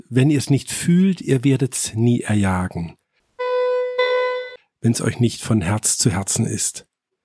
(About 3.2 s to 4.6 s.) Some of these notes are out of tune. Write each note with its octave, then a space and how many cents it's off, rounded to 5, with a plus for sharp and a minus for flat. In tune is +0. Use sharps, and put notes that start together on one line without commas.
B4 +20
B4 +25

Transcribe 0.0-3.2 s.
wenn ihr es nicht fühlt, ihr werdet's nie erjagen,